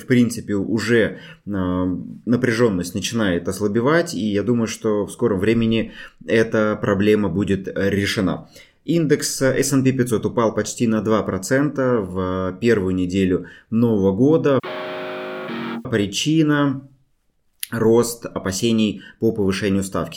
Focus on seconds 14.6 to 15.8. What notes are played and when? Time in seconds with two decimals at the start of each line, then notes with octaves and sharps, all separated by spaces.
14.65 F#4 C5 C#5 D#5
15.49 A#3 E4 F#4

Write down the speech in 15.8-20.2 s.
Причина рост опасений по повышению ставки.